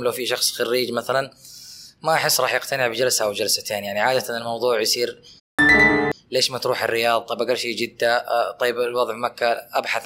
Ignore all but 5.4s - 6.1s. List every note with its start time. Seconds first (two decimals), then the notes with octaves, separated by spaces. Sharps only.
5.59 D3 A6
5.69 B6
5.74 G#3
5.79 B6
5.89 D3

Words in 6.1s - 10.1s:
ليش ما تروح الرياض؟ طيب أقل شيء جدة. آه، طيب الوضع في مكة أبحث